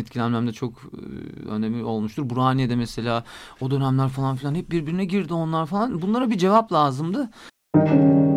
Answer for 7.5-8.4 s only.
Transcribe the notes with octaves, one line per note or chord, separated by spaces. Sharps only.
D#3 G3 D#4
C#3 C#4
G3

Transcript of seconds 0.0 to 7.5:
etkilenmemde çok önemli olmuştur. Burhaniye'de mesela o dönemler falan filan hep birbirine girdi onlar falan. Bunlara bir cevap lazımdı.